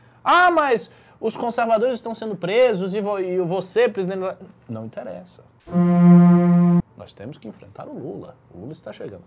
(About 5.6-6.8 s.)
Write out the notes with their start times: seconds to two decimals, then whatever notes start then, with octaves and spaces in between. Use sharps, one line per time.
5.71 F3